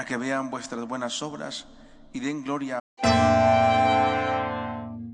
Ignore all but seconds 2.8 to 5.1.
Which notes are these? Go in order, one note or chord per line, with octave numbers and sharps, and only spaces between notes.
F2 A2 D3 A#3 C4 D4 E5 G5